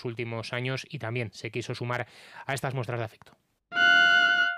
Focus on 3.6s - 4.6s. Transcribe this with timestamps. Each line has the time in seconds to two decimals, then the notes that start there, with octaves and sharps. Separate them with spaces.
3.74 F5 F#6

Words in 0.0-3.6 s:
últimos años y también se quiso sumar a estas muestras de afecto.